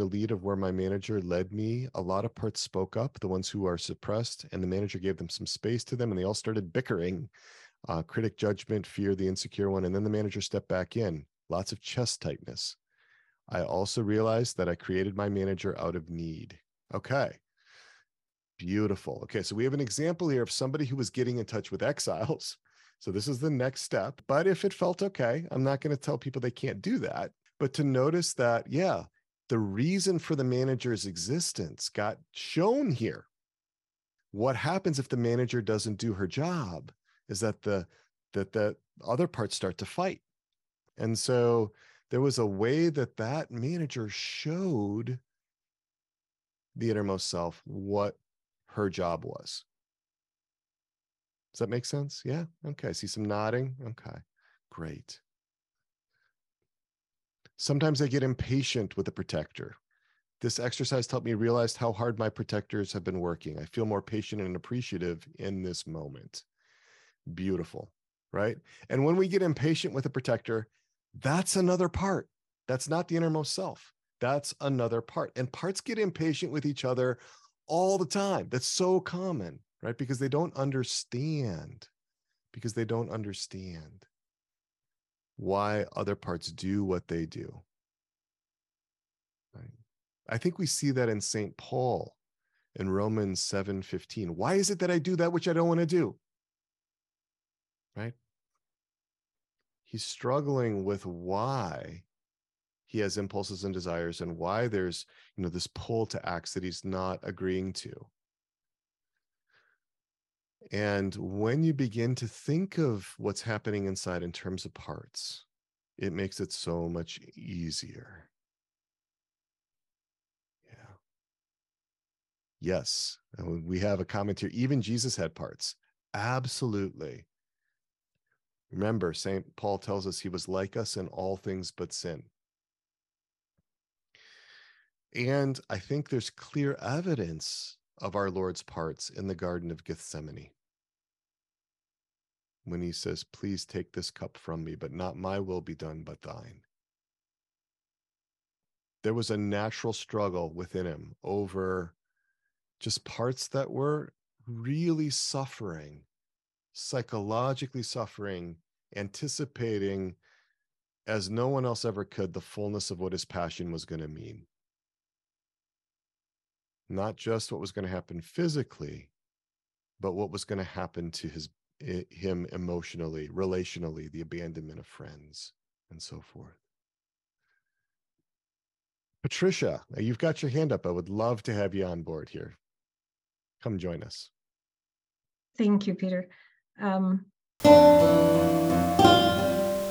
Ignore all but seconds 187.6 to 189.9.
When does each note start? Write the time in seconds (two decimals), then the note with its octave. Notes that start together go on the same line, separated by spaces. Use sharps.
187.65 F2 D4
188.00 E3
188.35 F2
188.70 F2
188.99 G4
189.04 G3 F4
189.38 G3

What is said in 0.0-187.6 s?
lead of where my manager led me, a lot of parts spoke up, the ones who are suppressed, and the manager gave them some space to them, and they all started bickering. Uh, critic judgment, fear, the insecure one, and then the manager stepped back in. Lots of chest tightness. I also realized that I created my manager out of need. Okay. Beautiful. Okay. So we have an example here of somebody who was getting in touch with exiles so this is the next step. But if it felt okay, I'm not going to tell people they can't do that. But to notice that, yeah, the reason for the manager's existence got shown here. What happens if the manager doesn't do her job is that the that the other parts start to fight. And so there was a way that that manager showed the innermost self what her job was. Does that make sense? Yeah. Okay. I see some nodding. Okay. Great. Sometimes I get impatient with the protector. This exercise helped me realize how hard my protectors have been working. I feel more patient and appreciative in this moment. Beautiful. Right. And when we get impatient with a protector, that's another part. That's not the innermost self. That's another part. And parts get impatient with each other all the time. That's so common right? Because they don't understand, because they don't understand why other parts do what they do. Right? I think we see that in St. Paul in Romans 7:15. Why is it that I do that which I don't want to do? Right? He's struggling with why he has impulses and desires and why there's, you know, this pull to acts that he's not agreeing to. And when you begin to think of what's happening inside in terms of parts, it makes it so much easier. Yeah. Yes. And we have a comment here. Even Jesus had parts. Absolutely. Remember, St. Paul tells us he was like us in all things but sin. And I think there's clear evidence of our Lord's parts in the Garden of Gethsemane. When he says, Please take this cup from me, but not my will be done, but thine. There was a natural struggle within him over just parts that were really suffering, psychologically suffering, anticipating as no one else ever could the fullness of what his passion was going to mean not just what was going to happen physically, but what was going to happen to his him emotionally, relationally, the abandonment of friends, and so forth. Patricia, you've got your hand up. I would love to have you on board here. Come join us. Thank you, Peter. Um,